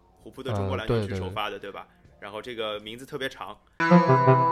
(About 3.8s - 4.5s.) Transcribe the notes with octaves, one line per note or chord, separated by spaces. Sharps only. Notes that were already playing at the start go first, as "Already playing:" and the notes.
Already playing: E3
F3
C3
C3